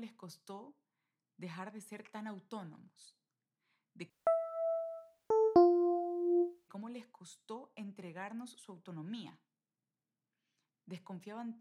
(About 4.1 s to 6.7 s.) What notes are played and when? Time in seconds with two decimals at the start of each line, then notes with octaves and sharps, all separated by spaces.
4.27 E5
5.30 A4
5.56 F4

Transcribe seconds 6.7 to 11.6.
cómo les costó entregarnos su autonomía. Desconfiaban